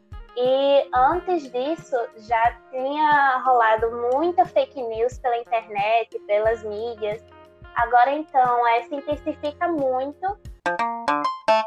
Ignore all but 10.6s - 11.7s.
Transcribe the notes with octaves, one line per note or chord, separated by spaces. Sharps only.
F3
A#3
D3
C6
A3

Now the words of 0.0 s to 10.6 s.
e antes disso, já tinha rolado muita fake news pela internet, pelas mídias. Agora, então, é, se intensifica muito